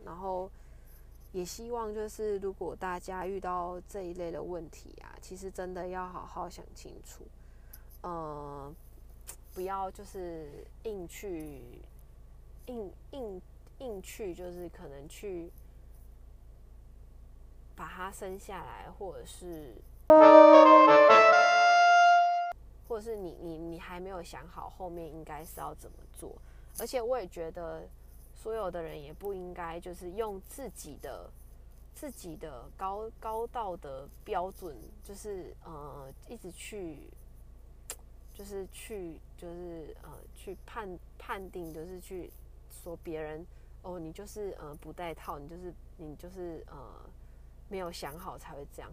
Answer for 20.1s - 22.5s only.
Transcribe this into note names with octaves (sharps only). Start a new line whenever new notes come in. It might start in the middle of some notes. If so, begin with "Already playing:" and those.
Already playing: D#4
A4 D5
C#5
C5
A4 D5
A4 C#5 E5
F5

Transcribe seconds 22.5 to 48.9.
或者是你你你还没有想好后面应该是要怎么做，而且我也觉得。所有的人也不应该就是用自己的自己的高高道德标准，就是呃一直去，就是去就是呃去判判定，就是去说别人哦，你就是呃不带套，你就是你就是呃没有想好才会这样。